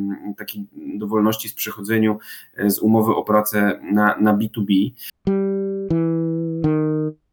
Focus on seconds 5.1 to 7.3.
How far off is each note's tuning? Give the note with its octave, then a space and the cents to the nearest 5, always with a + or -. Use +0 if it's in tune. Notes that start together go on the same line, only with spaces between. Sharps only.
G3 -5
E3 -5
D#3 -15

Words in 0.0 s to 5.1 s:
takiej dowolności w przechodzeniu e, z umowy o pracę na, na B2B,